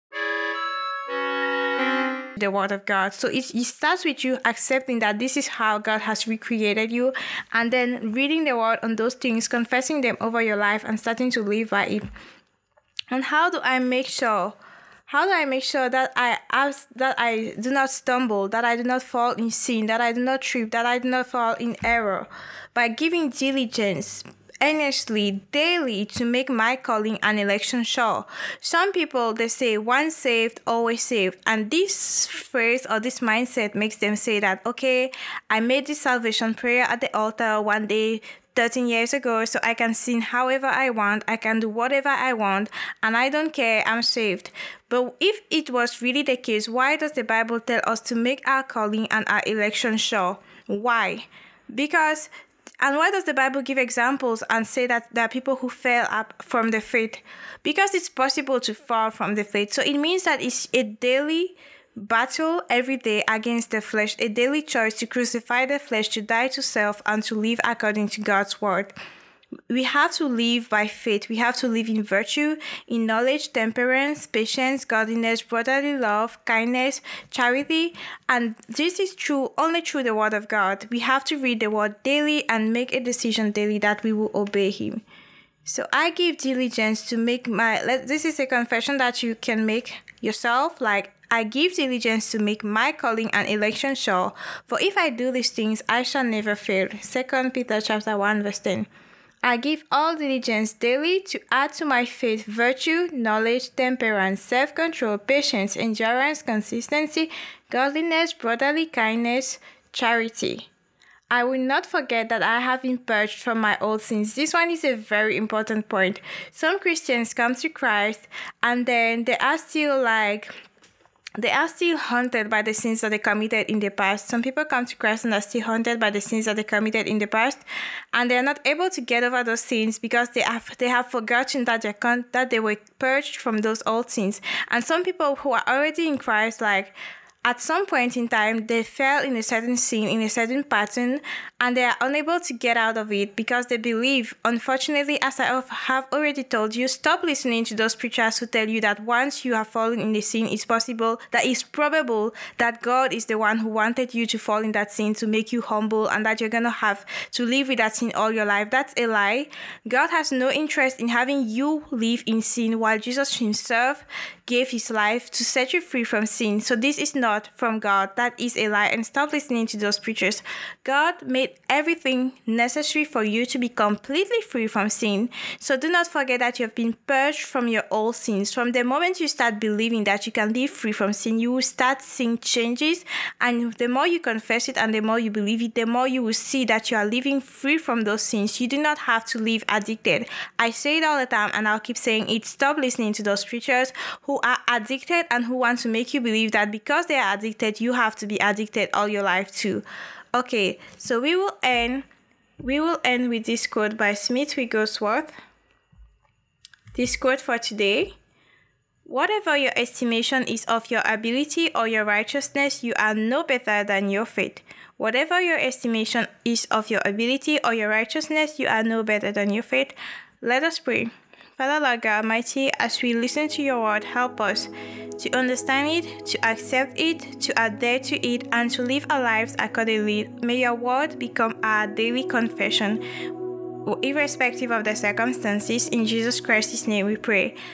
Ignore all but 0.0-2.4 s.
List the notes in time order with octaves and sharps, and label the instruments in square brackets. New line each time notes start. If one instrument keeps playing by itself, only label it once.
[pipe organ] E4 G#4 D5 [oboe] C#5
[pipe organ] E6
[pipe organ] C#4 F#4 [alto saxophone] B4
[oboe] A#5
[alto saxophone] C4 [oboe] D4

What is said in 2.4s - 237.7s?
the Word of God. So it, it starts with you accepting that this is how God has recreated you, and then reading the Word on those things, confessing them over your life, and starting to live by it. And how do I make sure? How do I make sure that I that I do not stumble, that I do not fall in sin, that I do not trip, that I do not fall in error? By giving diligence, earnestly daily to make my calling and election sure. Some people they say once saved, always saved. And this phrase or this mindset makes them say that okay, I made this salvation prayer at the altar one day 13 years ago, so I can sin however I want, I can do whatever I want, and I don't care, I'm saved. But if it was really the case, why does the Bible tell us to make our calling and our election sure? Why? Because and why does the Bible give examples and say that there are people who fell up from the faith? Because it's possible to fall from the faith. So it means that it's a daily battle every day against the flesh, a daily choice to crucify the flesh, to die to self, and to live according to God's word. We have to live by faith. We have to live in virtue, in knowledge, temperance, patience, godliness, brotherly love, kindness, charity. And this is true only through the Word of God. We have to read the Word daily and make a decision daily that we will obey Him. So I give diligence to make my. This is a confession that you can make yourself. Like I give diligence to make my calling and election sure, for if I do these things, I shall never fail. 2 Peter chapter 1 verse 10. I give all diligence daily to add to my faith virtue, knowledge, temperance, self-control, patience, endurance, consistency, godliness, brotherly kindness, charity. I will not forget that I have been purged from my old sins. This one is a very important point. Some Christians come to Christ and then they are still like they are still haunted by the sins that they committed in the past. Some people come to Christ and are still haunted by the sins that they committed in the past, and they are not able to get over those sins because they have they have forgotten that they con- that they were purged from those old sins. And some people who are already in Christ, like at some point in time they fell in a certain sin in a certain pattern and they are unable to get out of it because they believe unfortunately as i have already told you stop listening to those preachers who tell you that once you have fallen in the sin it's possible that it's probable that god is the one who wanted you to fall in that sin to make you humble and that you're going to have to live with that sin all your life that's a lie god has no interest in having you live in sin while jesus himself gave his life to set you free from sin. So this is not from God. That is a lie. And stop listening to those preachers. God made everything necessary for you to be completely free from sin. So do not forget that you have been purged from your old sins. From the moment you start believing that you can live free from sin, you will start seeing changes. And the more you confess it and the more you believe it, the more you will see that you are living free from those sins. You do not have to live addicted. I say it all the time and I'll keep saying it. Stop listening to those preachers who are addicted and who want to make you believe that because they addicted, you have to be addicted all your life too. Okay, so we will end we will end with this quote by Smith Wigglesworth. This quote for today. Whatever your estimation is of your ability or your righteousness, you are no better than your faith. Whatever your estimation is of your ability or your righteousness, you are no better than your faith. Let us pray. Father Lord God Almighty, as we listen to your word, help us to understand it, to accept it, to adhere to it, and to live our lives accordingly. May your word become our daily confession, irrespective of the circumstances. In Jesus Christ's name we pray.